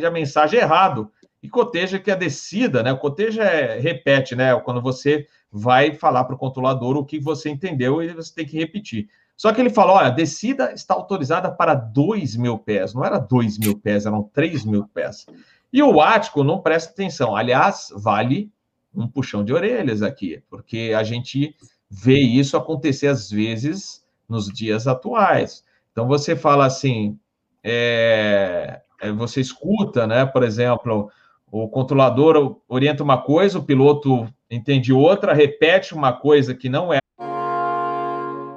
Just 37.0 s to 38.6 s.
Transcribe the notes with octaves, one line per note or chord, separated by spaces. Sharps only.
C#3 A#3 F4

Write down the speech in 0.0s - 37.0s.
a mensagem errado e coteja que a descida, né? Coteja é, repete, né? Quando você vai falar para o controlador o que você entendeu e você tem que repetir. Só que ele falou: olha, a descida está autorizada para 2 mil pés. Não era 2 mil pés, eram 3 mil pés. E o ático não presta atenção. Aliás, vale um puxão de orelhas aqui, porque a gente vê isso acontecer às vezes nos dias atuais. Então você fala assim, é você escuta, né? Por exemplo, o controlador orienta uma coisa, o piloto entende outra, repete uma coisa que não é